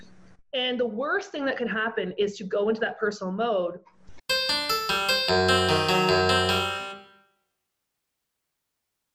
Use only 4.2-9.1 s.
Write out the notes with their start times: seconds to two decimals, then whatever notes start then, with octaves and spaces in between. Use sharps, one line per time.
4.30 C5
4.49 D4
4.70 A4
4.89 G3
5.09 C5
5.29 F#2
5.49 C4
5.69 D#3
5.89 F#3
6.09 F#2
6.29 C4
6.49 G3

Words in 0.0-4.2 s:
And the worst thing that can happen is to go into that personal mode